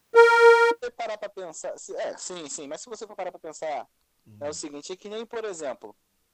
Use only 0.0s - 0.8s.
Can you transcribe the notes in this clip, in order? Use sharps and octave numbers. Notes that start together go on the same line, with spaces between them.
A#4